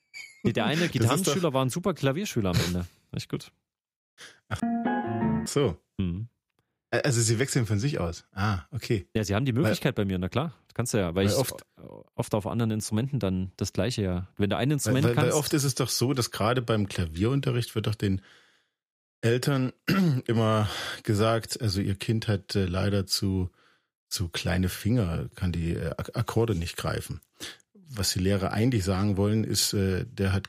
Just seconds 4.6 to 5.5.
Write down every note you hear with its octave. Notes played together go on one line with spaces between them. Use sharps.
A#3
A3 B3 F#4 C5 F#5 G#5
A2 F4
E2 C#3 A3 A4 A#5